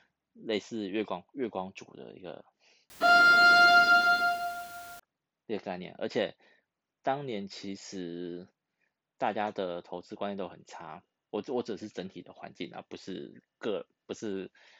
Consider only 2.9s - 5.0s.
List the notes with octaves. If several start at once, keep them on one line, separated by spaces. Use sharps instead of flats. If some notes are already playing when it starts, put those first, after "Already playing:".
F5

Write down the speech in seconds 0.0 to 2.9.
类似月光月光族的一个